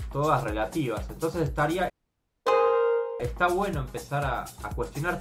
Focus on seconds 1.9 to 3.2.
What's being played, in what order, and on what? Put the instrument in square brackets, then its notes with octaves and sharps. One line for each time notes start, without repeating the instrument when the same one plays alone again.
[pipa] G#4 C5 [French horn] A#4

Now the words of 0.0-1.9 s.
todas relativas. Entonces estaría,